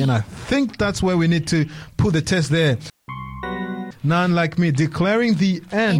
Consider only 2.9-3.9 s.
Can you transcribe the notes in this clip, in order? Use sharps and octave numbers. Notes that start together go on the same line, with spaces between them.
C2 C6 C#6
F#3 G3 B3 F#5 B5 A#6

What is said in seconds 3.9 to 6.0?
None like me. Declaring the end.